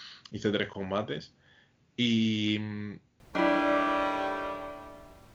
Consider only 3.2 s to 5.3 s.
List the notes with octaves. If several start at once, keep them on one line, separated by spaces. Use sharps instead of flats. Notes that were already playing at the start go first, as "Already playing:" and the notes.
A2 D#3 G3 D4 E4